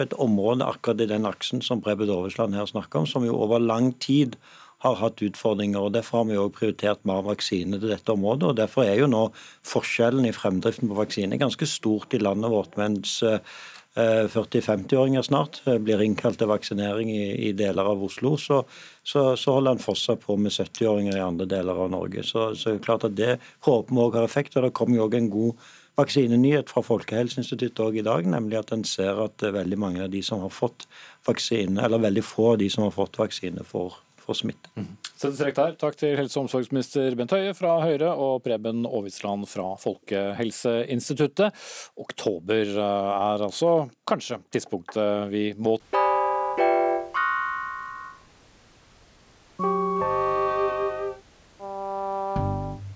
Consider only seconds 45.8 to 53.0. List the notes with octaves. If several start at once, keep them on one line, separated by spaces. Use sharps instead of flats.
G4 C5 D5 G#5 B5 D#6
F4 G4 B4 D5 E5 G5
C6 C#6 D#6 F6 F#6 A#6
F#3 G4 C#6
G1 G4 C5 D#5 A5
G3
G1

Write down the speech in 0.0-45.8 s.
et område akkurat i den aksen som Prebe Dovesland her snakker om, som jo over lang tid har hatt utfordringer. og Derfor har vi jo prioritert mer vaksine til dette området. og Derfor er jo nå forskjellen i fremdriften på vaksine ganske stort i landet vårt. mens 40-50-åringer eh, snart eh, blir innkalt til vaksinering i, i deler av Oslo, så, så, så holder han fortsatt på med 70-åringer i andre deler av Norge. Så, så klart at det håper vi òg har effekt. og Det kommer jo òg en god vaksinenyhet fra Folkehelseinstituttet òg i dag, nemlig at en ser at veldig mange av de som har fått vaksine, eller veldig få av de som har fått vaksine, får, får smitte. Mm. Der. Takk til helse- og omsorgsminister Bent Høie fra Høyre og Preben Aavitsland fra Folkehelseinstituttet. Oktober eh, er altså kanskje tidspunktet vi må